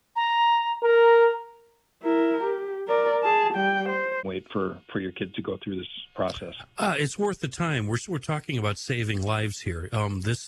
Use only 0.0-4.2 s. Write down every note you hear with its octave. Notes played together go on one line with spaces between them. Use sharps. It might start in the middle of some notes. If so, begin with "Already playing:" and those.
A#5
A#4 A#5
E4 A#4
G4
A#4 D5
G#4 A5
G3 G5
C5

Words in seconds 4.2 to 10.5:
wait for for your kid to go through this process. Uh, it's worth the time. We're we're talking about saving lives here. Um, this